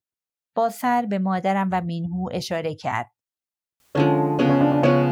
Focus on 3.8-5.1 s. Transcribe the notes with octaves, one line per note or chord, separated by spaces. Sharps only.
D3 F3 G#3 C#4
C#3 F3 G#3 B3 C#4
C#4
D4
D4
C#3 F3 G#3 B3 C#5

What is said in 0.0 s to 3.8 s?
با سر به مادرم و مینهو اشاره کرد.